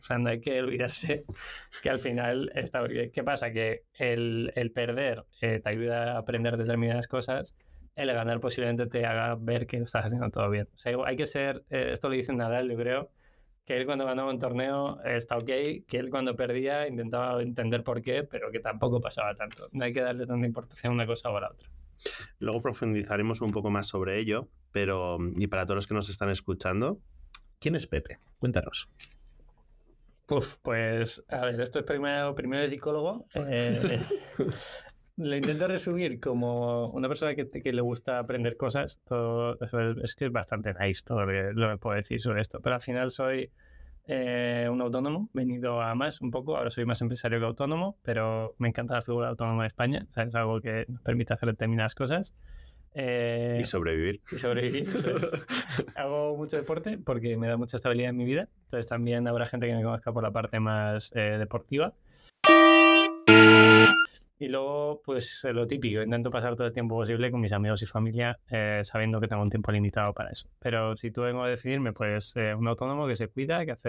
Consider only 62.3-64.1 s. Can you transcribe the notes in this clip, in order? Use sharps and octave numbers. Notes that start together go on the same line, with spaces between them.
E4 G4 D#5 D6
A2 G#3 B3 E4 A4 F6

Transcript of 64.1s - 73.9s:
Y luego, pues lo típico, intento pasar todo el tiempo posible con mis amigos y familia, eh, sabiendo que tengo un tiempo limitado para eso. Pero si tú vengo a decidirme, pues eh, un autónomo que se cuida, que hace